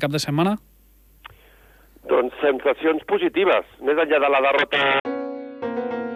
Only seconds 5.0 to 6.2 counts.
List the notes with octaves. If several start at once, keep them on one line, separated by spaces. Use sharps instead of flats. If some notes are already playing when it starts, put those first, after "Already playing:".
B3 C#4
A#3 C4
B3
A#3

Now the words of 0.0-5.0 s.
cap de setmana? Doncs sensacions positives, més enllà de la derrota